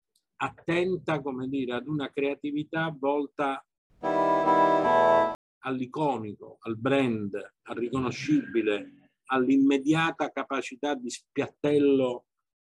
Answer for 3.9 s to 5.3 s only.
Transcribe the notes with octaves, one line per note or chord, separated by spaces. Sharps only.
D#3 G3 B3 E4
D#3 G3 B3 E4
E2 B2 A3 E4